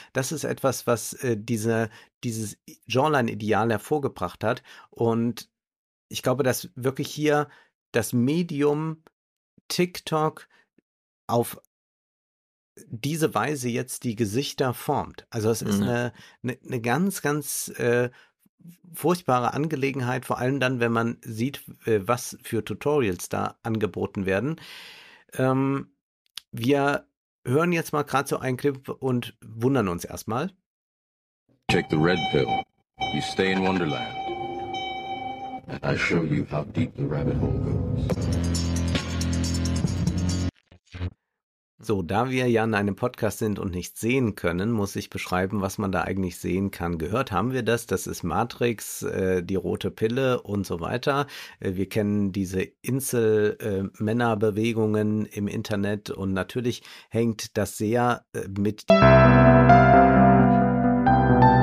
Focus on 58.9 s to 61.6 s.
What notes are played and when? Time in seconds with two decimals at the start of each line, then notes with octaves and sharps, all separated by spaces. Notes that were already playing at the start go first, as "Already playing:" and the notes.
Already playing: G3 E5
59.02 C2
59.24 B3
59.47 B3
59.69 G3 F5
59.93 C3
60.16 G3
60.39 B3
60.62 B3
60.84 B3
61.06 C2 G5
61.29 B2
61.42 A5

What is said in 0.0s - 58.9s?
Das ist etwas, was äh, diese, dieses Jawline-Ideal hervorgebracht hat. Und ich glaube, dass wirklich hier das Medium TikTok auf diese Weise jetzt die Gesichter formt. Also es ist mhm. eine, eine, eine ganz, ganz äh, furchtbare Angelegenheit, vor allem dann, wenn man sieht, äh, was für Tutorials da angeboten werden. Ähm, wir hören jetzt mal gerade so einen Clip und wundern uns erstmal. Take the red pill. You stay in Wonderland. And I show you how deep the rabbit hole goes. So, da wir ja in einem Podcast sind und nicht sehen können, muss ich beschreiben, was man da eigentlich sehen kann. Gehört haben wir das, das ist Matrix, äh, die rote Pille und so weiter. Äh, wir kennen diese Insel-Männerbewegungen äh, im Internet und natürlich hängt das sehr äh, mit